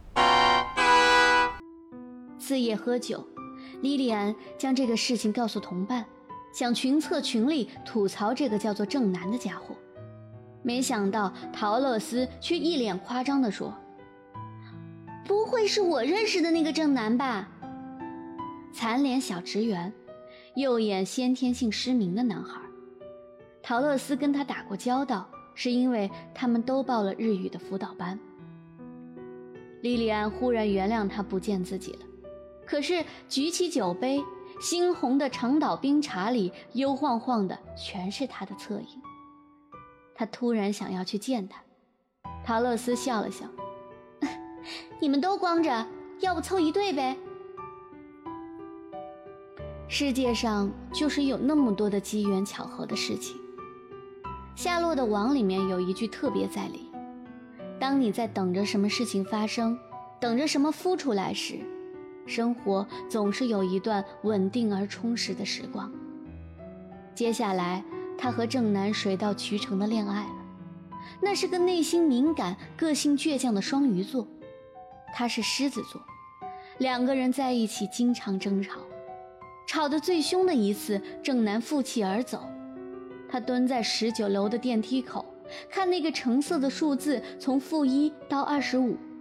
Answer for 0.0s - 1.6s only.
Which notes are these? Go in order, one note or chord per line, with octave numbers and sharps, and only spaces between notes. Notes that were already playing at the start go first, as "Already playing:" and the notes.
B2 C#4 F4 G5 A#5 C6
B3 E4 G4 G#4 B4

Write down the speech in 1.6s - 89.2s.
次夜喝酒，莉莉安将这个事情告诉同伴，想群策群力吐槽这个叫做正南的家伙。没想到陶乐斯却一脸夸张地说：“不会是我认识的那个正南吧？”残脸小职员，右眼先天性失明的男孩，陶乐斯跟他打过交道。是因为他们都报了日语的辅导班。莉莉安忽然原谅他不见自己了，可是举起酒杯，猩红的长岛冰茶里幽晃晃的全是他的侧影。他突然想要去见他。陶乐斯笑了笑：“你们都光着，要不凑一对呗？”世界上就是有那么多的机缘巧合的事情。夏洛的网里面有一句特别在理：当你在等着什么事情发生，等着什么孵出来时，生活总是有一段稳定而充实的时光。接下来，他和正南水到渠成的恋爱了。那是个内心敏感、个性倔强的双鱼座，他是狮子座。两个人在一起经常争吵，吵得最凶的一次，郑南负气而走。他蹲在十九楼的电梯口，看那个橙色的数字从负一到二十五，